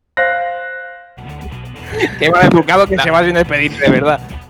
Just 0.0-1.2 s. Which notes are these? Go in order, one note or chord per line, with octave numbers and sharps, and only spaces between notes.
C5 F5 F#6 A#6